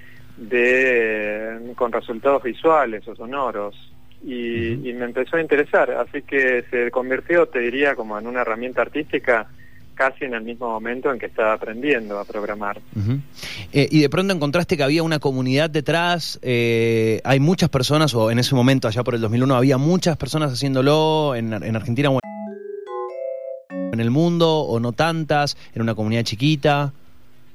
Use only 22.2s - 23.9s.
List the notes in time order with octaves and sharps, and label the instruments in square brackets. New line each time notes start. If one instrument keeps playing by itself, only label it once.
[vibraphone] G#3 E5
G4 G#4
F#4 B4 G#5 C6
C5 C#5 E5
F#3 C#4 C#5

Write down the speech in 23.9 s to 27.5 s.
en el mundo, o no tantas, era una comunidad chiquita.